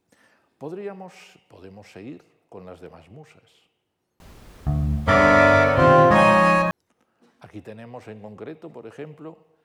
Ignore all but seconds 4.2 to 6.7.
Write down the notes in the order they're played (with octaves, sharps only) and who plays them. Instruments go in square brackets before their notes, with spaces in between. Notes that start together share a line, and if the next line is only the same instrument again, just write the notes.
[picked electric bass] D2
[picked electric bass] G2 [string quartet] D3 B3 C#5 [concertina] A#4 E5 D6
[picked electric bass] B2 D#3 [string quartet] C4 G4 [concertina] F4
[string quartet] F3 D#4 G#5 [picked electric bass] G#3 [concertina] C#5 D#5